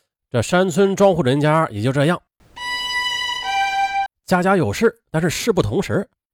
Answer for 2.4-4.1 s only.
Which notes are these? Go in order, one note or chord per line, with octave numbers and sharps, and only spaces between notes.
B5
G5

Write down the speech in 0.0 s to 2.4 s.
这山村庄户人家也就这样，